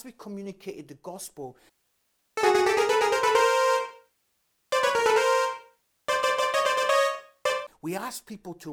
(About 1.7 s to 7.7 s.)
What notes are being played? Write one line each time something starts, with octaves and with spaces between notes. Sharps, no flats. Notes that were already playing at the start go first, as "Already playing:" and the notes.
A4
F#4 G#4
F#4 G#4
G4 A4
G#4 A#4
A4 B4
G#4 A#4
A#4 C5
A4 B4
A#4 C5
C5 D5
B4 C#5
A#4
A4 B4
A#4 C5
C5 D5
C5 D5
C5 D5
C#5 D#5
C5 D5
C5 D5
C#5 D#5
C5 D5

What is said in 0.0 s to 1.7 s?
we communicated the gospel,